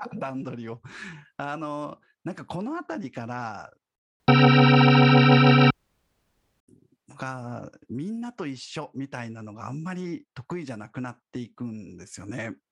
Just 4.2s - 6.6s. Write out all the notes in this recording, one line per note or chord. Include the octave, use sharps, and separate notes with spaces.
C#3 B3 G5 A#5 E6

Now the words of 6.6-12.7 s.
がみんなと一緒みたいなのがあんまり得意じゃなくなっていくんですよね。